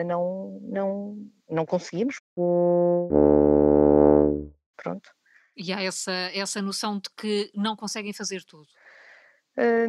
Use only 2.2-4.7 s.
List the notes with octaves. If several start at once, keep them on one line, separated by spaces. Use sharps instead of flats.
F3
D2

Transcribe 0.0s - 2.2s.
não, não, não conseguimos,